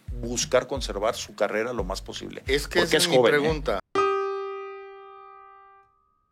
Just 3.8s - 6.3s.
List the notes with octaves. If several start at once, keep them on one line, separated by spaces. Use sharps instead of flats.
G4 D#6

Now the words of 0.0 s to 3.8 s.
buscar conservar su carrera lo más posible. Es que Porque esa es mi joven, ¿eh? pregunta.